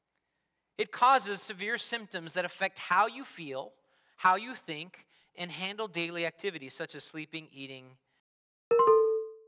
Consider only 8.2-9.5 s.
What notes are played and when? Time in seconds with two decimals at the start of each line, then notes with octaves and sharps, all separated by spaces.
8.71 A#4
8.79 C6
8.87 A4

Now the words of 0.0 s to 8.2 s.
It causes severe symptoms that affect how you feel, how you think, and handle daily activities such as sleeping, eating,